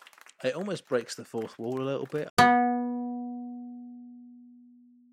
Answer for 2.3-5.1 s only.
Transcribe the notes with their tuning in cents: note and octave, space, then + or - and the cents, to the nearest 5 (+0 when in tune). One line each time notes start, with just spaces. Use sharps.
B3 -20